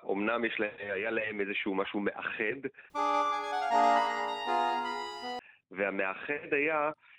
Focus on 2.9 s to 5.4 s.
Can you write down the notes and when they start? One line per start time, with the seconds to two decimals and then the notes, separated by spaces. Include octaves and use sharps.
2.95 D4 G#4 D6
3.14 D6
3.32 G#5
3.43 G#5
3.52 F#5
3.61 F5
3.71 A#3 D4 G#4 A#5
3.83 A#5
3.95 B5
4.09 A#5
4.28 A#5
4.46 B3 F4 G#4
4.84 B5
5.22 B3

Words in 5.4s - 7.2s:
והמאחד היה